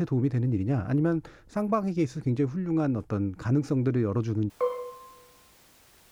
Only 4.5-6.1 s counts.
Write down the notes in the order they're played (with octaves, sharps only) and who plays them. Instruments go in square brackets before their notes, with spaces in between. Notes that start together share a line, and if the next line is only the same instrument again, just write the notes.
[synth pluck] B4 C6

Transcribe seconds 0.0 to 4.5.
도움이 되는 일이냐? 아니면 쌍방에게 있어서 굉장히 훌륭한 어떤 가능성들을 열어주는